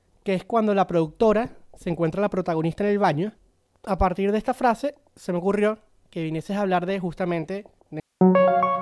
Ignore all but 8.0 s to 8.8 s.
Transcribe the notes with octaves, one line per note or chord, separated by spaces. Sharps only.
F#3
C#5
F5
C#6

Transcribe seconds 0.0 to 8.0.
que es cuando la productora se encuentra la protagonista en el baño. A partir de esta frase se me ocurrió que vinieses a hablar de justamente de